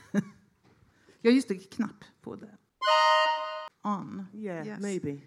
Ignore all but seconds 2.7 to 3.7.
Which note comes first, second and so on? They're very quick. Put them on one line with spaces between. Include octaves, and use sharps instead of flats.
C6 F#6 D#5 A#5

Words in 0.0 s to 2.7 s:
ja, just det, knapp på det.